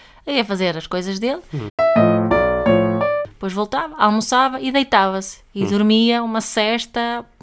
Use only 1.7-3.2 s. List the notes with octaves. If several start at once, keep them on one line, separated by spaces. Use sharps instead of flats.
E5
A2 F3 D#5
B1 D5
A2 F3 C#5
D5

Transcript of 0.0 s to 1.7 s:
ia fazer as coisas dele, uhum.